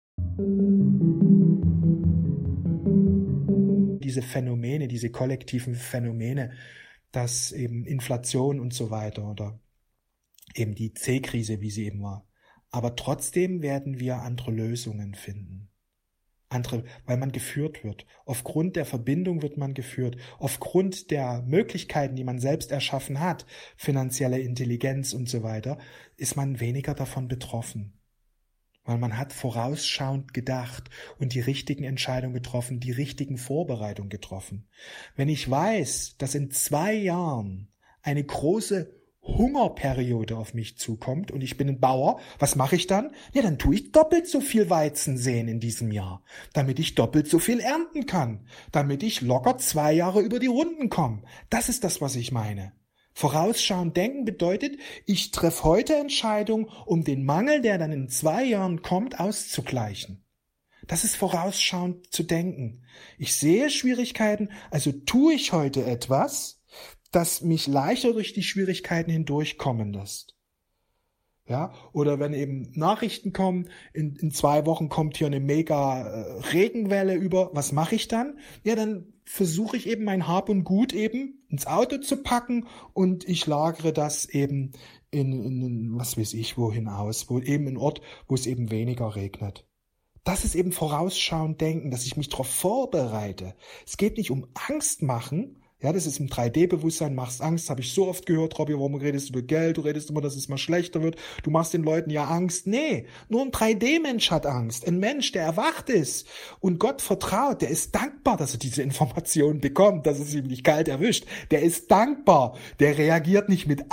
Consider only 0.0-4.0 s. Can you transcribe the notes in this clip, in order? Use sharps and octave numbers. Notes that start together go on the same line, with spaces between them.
F2
G3
G3
C#3
E3
G3
E3
F2
E3
F2
C#3
F2
E3
G3
F2
C#3
G3
G3